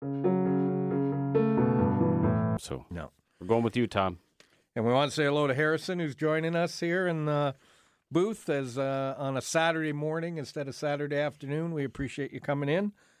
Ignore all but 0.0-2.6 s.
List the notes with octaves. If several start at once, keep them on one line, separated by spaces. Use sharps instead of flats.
C#3
F#3
C#3
C#3
C#3
C#3
A3
B2
G2
E3
A2